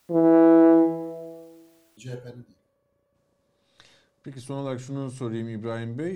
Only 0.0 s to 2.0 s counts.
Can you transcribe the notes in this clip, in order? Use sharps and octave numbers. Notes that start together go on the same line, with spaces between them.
E3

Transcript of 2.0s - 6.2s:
CHP'nin değil. Peki son olarak şunu sorayım İbrahim Bey.